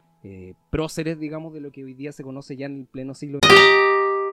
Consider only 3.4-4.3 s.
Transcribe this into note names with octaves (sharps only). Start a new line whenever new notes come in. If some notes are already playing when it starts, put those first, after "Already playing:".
D#5
G4
A#5